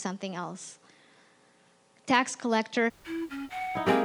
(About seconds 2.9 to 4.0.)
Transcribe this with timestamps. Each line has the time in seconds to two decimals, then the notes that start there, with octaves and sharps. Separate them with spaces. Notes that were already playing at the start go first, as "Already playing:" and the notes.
3.07 E4
3.30 C#4
3.51 F#5
3.75 D#4 E4
3.86 G#3 A#3 C4 G4